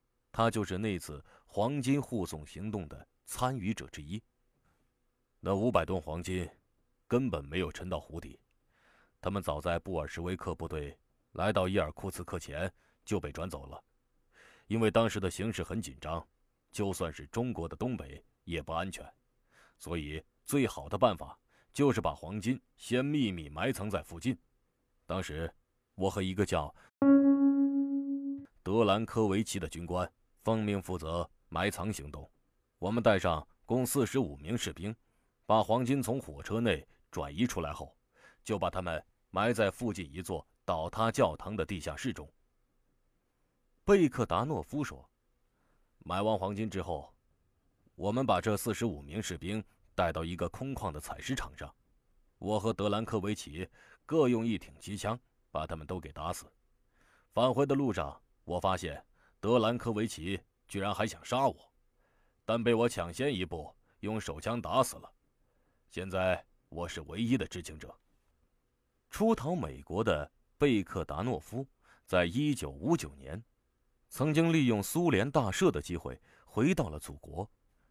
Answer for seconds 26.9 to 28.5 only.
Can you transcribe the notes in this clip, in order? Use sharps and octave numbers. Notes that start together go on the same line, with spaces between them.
C#4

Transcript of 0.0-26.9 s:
他就是那次黄金护送行动的参与者之一。那五百吨黄金根本没有沉到湖底，他们早在布尔什维克部队来到伊尔库茨克前就被转走了。因为当时的形势很紧张，就算是中国的东北也不安全，所以最好的办法就是把黄金先秘密埋藏在附近。当时，我和一个叫